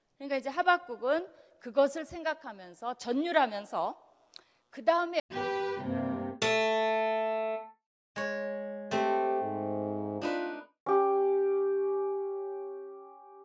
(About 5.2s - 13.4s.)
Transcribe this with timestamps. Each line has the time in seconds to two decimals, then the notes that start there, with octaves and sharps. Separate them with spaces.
5.33 G4 B4
5.83 G2 C3 A#3
6.42 A3
8.16 G#3 C#5
8.91 A3 C4 G4
9.42 G#2
10.21 D4 D#4 F4 B4
10.86 C#4 G4